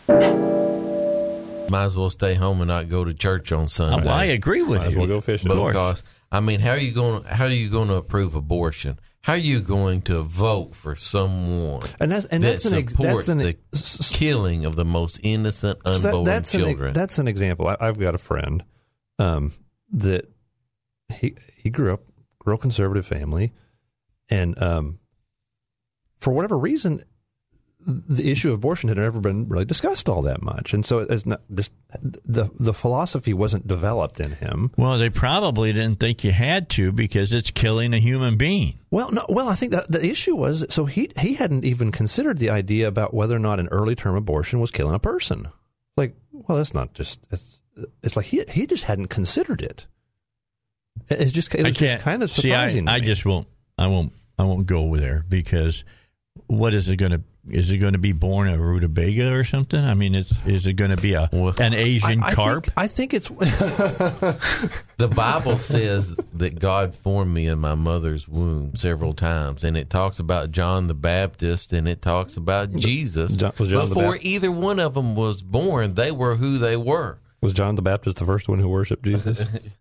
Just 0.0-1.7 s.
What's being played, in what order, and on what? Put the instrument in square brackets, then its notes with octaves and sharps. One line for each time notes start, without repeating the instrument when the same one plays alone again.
[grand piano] C#3 E3 G3 A#3 E4 [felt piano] D5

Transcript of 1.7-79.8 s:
not- might as well stay home and not go to church on Sunday. well, I agree with Might as you. well go fishing. Of course. because I mean, how are you going? How are you going to approve abortion? How are you going to vote for someone And that's and that that's an ex- that's an the s- s- killing of the most innocent so that- that's children? An, that's an example. I, I've got a friend um, that he he grew up real conservative family, and um, for whatever reason, the issue of abortion had never been really discussed all that much, and so it's not just the the philosophy wasn't developed in him. Well, they probably didn't think you had to because it's killing a human being. Well, no. Well, I think that the issue was so he he hadn't even considered the idea about whether or not an early term abortion was killing a person. Like, well, that's not just it's it's like he he just hadn't considered it. It's just it was just kind of see. I, surprising. to I just won't. I won't. I won't go there because what is it going to? Is it going to be born a rutabaga or something? I mean, it's is it going to be a an Asian I, I carp? Think, I think it's the Bible says that God formed me in my mother's womb several times, and it talks about John the Baptist, and it talks about Jesus. John- John Before Bap- either one of them was born, they were who they were. was John the Baptist the first one who worshipped Jesus.